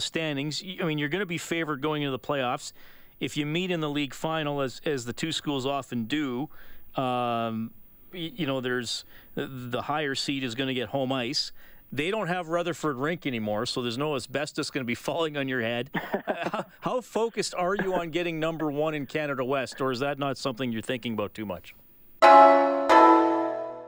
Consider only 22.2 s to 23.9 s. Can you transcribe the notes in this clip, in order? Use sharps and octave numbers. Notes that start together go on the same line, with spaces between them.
F#3 C#4 F4 E5
B2 E4 A4